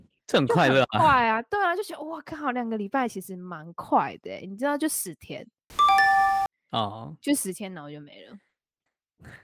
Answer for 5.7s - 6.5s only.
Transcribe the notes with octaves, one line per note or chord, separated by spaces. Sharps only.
D6
G5
A6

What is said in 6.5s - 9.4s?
哦，就十天，然后就没了。